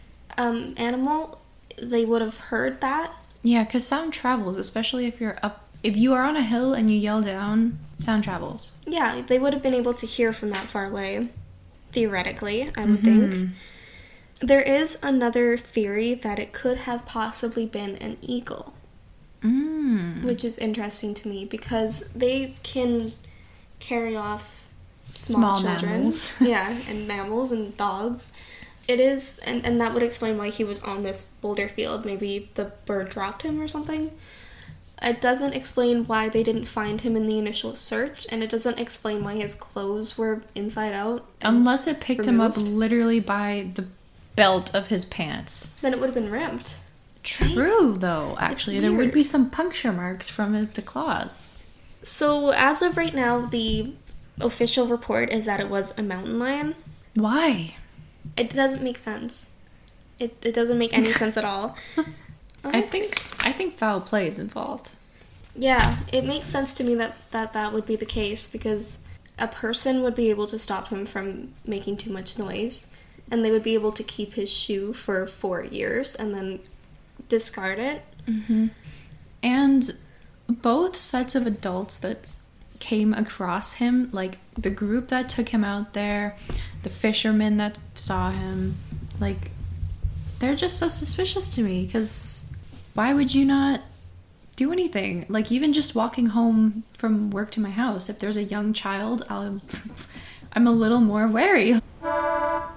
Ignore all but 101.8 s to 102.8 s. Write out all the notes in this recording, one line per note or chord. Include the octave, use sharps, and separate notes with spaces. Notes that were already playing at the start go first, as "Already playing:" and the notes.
D4 E4